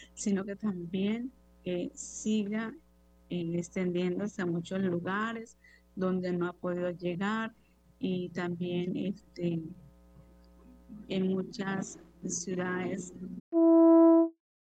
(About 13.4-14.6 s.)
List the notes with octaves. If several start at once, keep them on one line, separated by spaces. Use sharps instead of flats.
E4